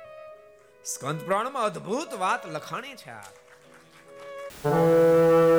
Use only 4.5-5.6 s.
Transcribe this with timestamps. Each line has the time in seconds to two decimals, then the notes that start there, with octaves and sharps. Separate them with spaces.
4.65 D3
4.70 E3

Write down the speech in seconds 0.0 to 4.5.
સ્કંદ પુરાણમાં અદ્ભુત વાત લખાણી છે આ.